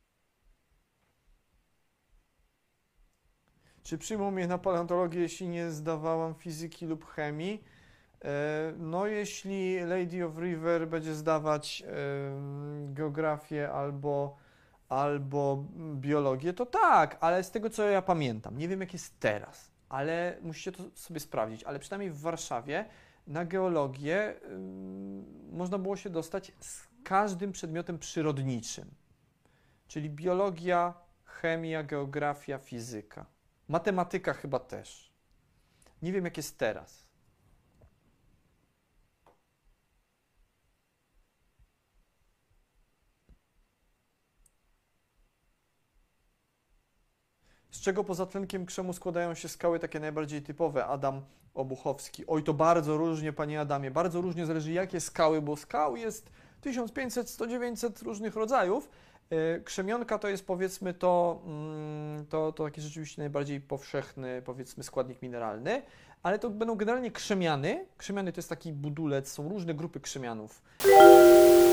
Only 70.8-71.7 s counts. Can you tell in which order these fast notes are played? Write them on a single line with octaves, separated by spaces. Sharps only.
G4 B4 G5 D#5 F4